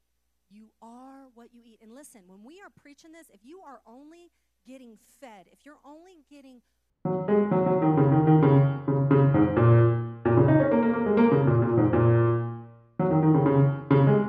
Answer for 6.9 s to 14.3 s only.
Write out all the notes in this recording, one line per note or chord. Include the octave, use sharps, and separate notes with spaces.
F#3
G#3
F#3
F#3
D#3
C#3
D#3
D#3
C#3
C#3
C#3
G#2
A#2
A#2
C#3
D#4
C#4
A#3
A#3
A#3
G#3
A#3
C#3
A#2
A#2
G#2
A#2
F#3
D#3
D#3
C#3
C#3
C#3
G#3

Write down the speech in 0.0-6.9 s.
You are what you eat. And listen, when we are preaching this, if you are only getting fed, if you're only getting